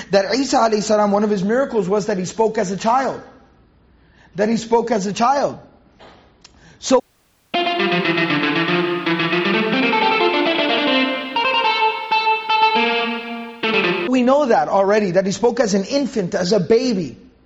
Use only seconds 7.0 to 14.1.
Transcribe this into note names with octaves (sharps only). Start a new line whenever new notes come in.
F4
F4
G3
F3
E3
E3
D3
D3
E3
F3
E3
E3
F3
G3
A3
C4
A#3
A4
G4
A4
F4
D4
E4
D4
A#3
D4
C4
A#4
C5
A#4
A4
A4
A4
A4
A#3
A3
G3
F3